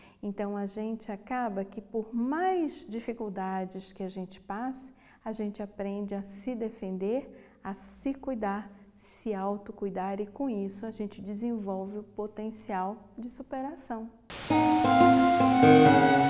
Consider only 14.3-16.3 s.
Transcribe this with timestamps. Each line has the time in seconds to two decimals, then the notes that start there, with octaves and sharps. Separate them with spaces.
14.50 D#4 G#5
14.54 F#5
14.84 C4 F5
15.00 F4
15.17 F5
15.40 C4
15.51 F#5
15.63 D#3
15.85 C#3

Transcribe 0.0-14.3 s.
Então a gente acaba que por mais dificuldades que a gente passe, a gente aprende a se defender, a se cuidar, se autocuidar e com isso a gente desenvolve o potencial de superação.